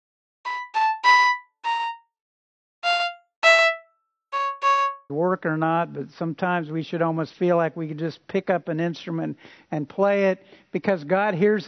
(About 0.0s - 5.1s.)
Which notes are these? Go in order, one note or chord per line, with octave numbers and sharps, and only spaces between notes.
B5
A5
B5
A#5
F5
E5
C#5
C#5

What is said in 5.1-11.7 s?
work or not, but sometimes we should almost feel like we could just pick up an instrument and play it because God hears